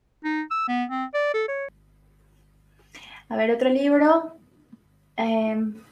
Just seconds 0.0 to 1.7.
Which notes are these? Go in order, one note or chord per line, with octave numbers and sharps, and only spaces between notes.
D#4
E6
B3
C4
D5
A4
C#5